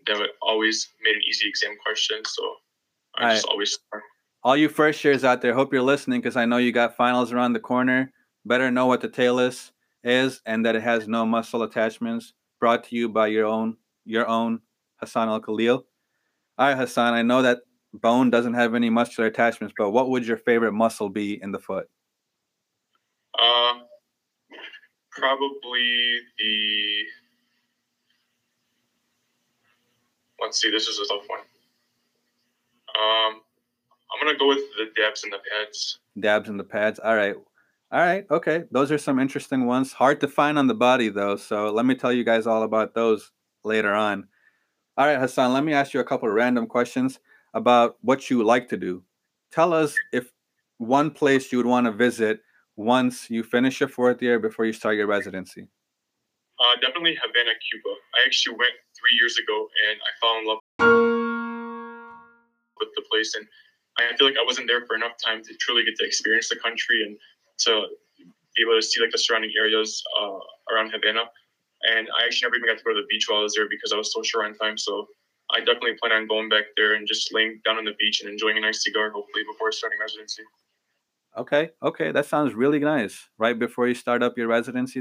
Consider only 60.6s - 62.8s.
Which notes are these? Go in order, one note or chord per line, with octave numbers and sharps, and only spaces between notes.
A#3 C#6 F6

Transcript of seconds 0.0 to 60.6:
that always made an easy exam question. So I just always all you first years out there, hope you're listening because I know you got finals around the corner. Better know what the talus is and that it has no muscle attachments. Brought to you by your own your own Hassan Al Khalil. All right, Hassan, I know that bone doesn't have any muscular attachments, but what would your favorite muscle be in the foot? Uh, probably the. Let's see, this is a tough one. Um, I'm gonna go with the dabs and the pads. Dabs and the pads. All right. All right. Okay. Those are some interesting ones. Hard to find on the body though. So let me tell you guys all about those later on. All right, Hassan, let me ask you a couple of random questions about what you like to do. Tell us if one place you would want to visit once you finish your fourth year before you start your residency. Uh, definitely Havana, Cuba. I actually went three years ago and I fell in love